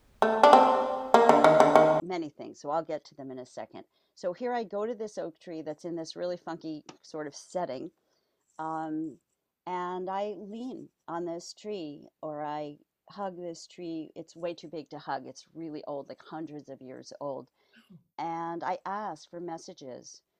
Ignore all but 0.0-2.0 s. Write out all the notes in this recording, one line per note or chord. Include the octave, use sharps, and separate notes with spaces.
A3
D4
C4
A#3
D3
D#3
D3
D#3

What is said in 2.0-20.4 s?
many things, so I'll get to them in a second. So here I go to this oak tree that's in this really funky sort of setting, um, and I lean on this tree or I hug this tree. It's way too big to hug. It's really old, like hundreds of years old. And I ask for messages.